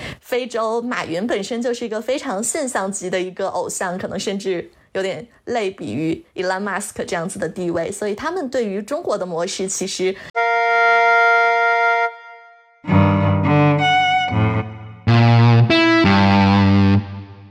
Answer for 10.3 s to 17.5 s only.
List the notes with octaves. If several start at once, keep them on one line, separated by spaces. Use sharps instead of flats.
A#4 F5
G2 D#3
D3
F#5
F2 A2
A#2
E4
G2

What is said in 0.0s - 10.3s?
非洲，马云本身就是一个非常现象级的一个偶像，可能甚至。有点类比于 Elon Musk 这样子的地位，所以他们对于中国的模式其实